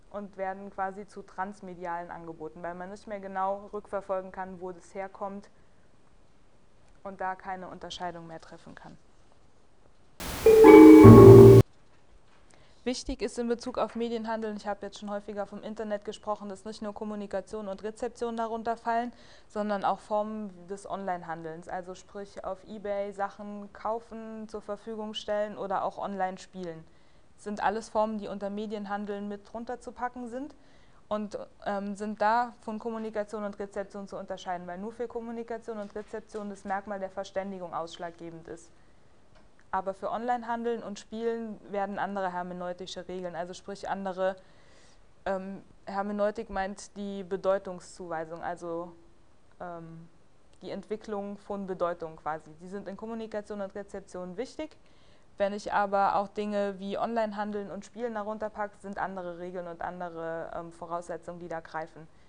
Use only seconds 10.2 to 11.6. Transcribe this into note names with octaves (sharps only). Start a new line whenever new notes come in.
A4
D#4 F#4 G#4
A#1 A#2 G4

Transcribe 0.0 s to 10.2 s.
und werden quasi zu transmedialen Angeboten, weil man nicht mehr genau rückverfolgen kann, wo das herkommt und da keine Unterscheidung mehr treffen kann.